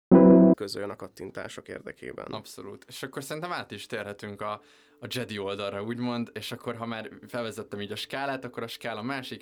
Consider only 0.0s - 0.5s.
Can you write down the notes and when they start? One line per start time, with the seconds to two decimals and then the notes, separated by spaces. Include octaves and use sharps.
0.11 F#3 C4 E4 B4